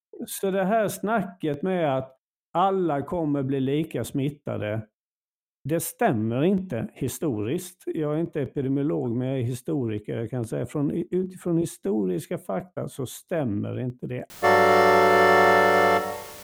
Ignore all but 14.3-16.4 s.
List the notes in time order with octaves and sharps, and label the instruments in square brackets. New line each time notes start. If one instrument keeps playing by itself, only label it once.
[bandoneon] G2 F#3 F#4 A4 D5 F5